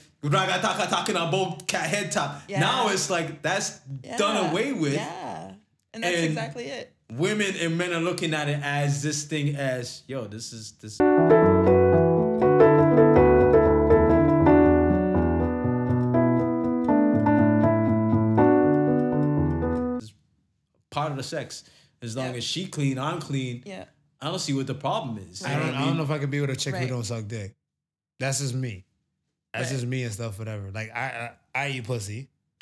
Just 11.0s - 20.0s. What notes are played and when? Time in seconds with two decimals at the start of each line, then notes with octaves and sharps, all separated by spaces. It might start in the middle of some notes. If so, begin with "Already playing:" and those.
Already playing: D4 F#4
11.17 E3
11.30 E4 A4
11.42 F#2
11.66 F#2 F#4 B4
11.92 E3
12.17 A3
12.41 D3 F#4 B4
12.60 E4 A4
12.66 D3
12.78 E4
12.91 B3
12.97 E4 A4
13.16 D2 F#4 B4
13.41 D2
13.53 E4 A4
13.65 D2
13.90 E2 E4 A4
14.09 E4
14.15 D3
14.28 E4
14.40 E2
14.46 D4 F#4
14.65 E2
14.90 F#3
15.14 E2
15.40 B3
15.64 B2
15.89 B2
16.14 B3 E4
16.39 B3
16.64 B3
16.88 A3 D4
17.13 A2
17.26 D4
17.39 A2
17.63 A2 E4
17.88 A2
18.13 A2
18.37 B3 D4 F#4
18.62 D3
18.87 B3
19.12 D3
19.37 E2
19.62 B3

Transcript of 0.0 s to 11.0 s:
raga taka talking on both cat head top. Yeah. Now it's like that's Yeah. done away with. Yeah. And that's And- exactly it. Women and men are looking at it as this thing as yo, this is this